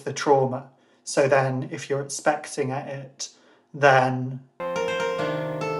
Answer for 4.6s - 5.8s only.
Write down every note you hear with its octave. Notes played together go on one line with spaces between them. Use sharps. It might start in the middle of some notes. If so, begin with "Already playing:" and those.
Already playing: F3 C4 F4 C5
A#4
C5
A#4
C3 D#3 A#3 D4 F4
A4